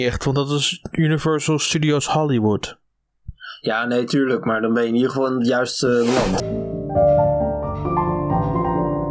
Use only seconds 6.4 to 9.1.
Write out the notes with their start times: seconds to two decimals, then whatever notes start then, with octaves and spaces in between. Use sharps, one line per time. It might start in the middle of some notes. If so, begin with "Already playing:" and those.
Already playing: A1 G3 D#5
6.51 A3
6.73 D3
6.89 G5
6.95 D2 D5 F5
7.17 D2 F5 A5
7.40 A3 G5 A#5
7.62 G1 A#5 D6
7.85 F3 D6
7.97 A5 C6
8.07 D3
8.30 A1 G5 A#5
8.53 F3 C6
8.64 G5 A#5
8.75 D3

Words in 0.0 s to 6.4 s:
echt, want dat is Universal Studios Hollywood. Ja, nee, tuurlijk. Maar dan ben je in ieder geval in het juiste land,